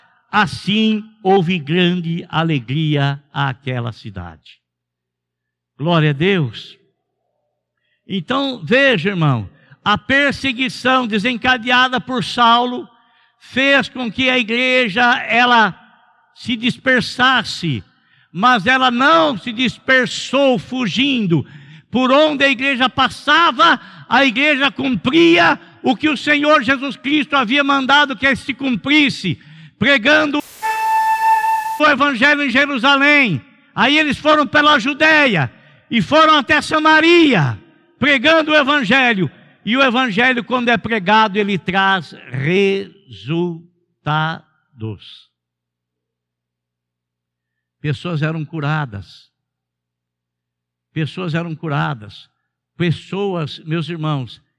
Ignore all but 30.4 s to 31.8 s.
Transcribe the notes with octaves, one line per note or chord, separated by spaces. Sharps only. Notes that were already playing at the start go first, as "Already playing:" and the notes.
A5